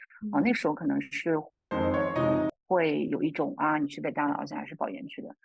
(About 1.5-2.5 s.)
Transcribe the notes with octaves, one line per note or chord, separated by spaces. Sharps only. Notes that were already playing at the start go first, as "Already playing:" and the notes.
F2 D#3 G#3 C5
C#5
C3 F3 G#3 D#4 D#5